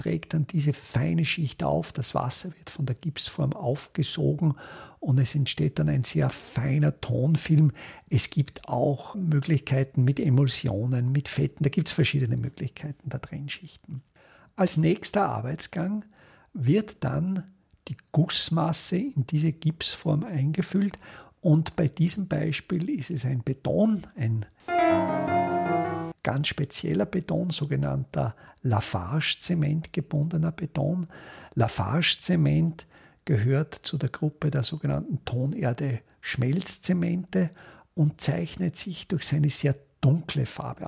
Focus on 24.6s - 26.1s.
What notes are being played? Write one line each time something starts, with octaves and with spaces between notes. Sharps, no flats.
F4
E4
F#2 D#4
C#3 D#4
F#2 F4
F3 F4
E3 F4
E3 F#4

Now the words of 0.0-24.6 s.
trägt dann diese feine Schicht auf. Das Wasser wird von der Gipsform aufgesogen und es entsteht dann ein sehr feiner Tonfilm. Es gibt auch Möglichkeiten mit Emulsionen, mit Fetten, da gibt es verschiedene Möglichkeiten der Trennschichten. Als nächster Arbeitsgang wird dann die Gussmasse in diese Gipsform eingefüllt und bei diesem Beispiel ist es ein Beton, ein